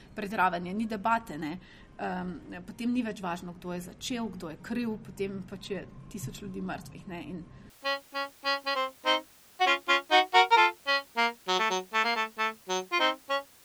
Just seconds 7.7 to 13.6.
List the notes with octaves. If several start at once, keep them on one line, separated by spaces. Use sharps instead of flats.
C#4
C#4
C#4
C#4
C4
C4 D#4
F#4
C#4 F4
C#4 F4
D#4 F#4
F#4 A#4
A#4
F4 A4
C#4
A#3
F#3
A3
F#3
A3
A#3
A3
A3
F#3
F4
C4 D#4
C#4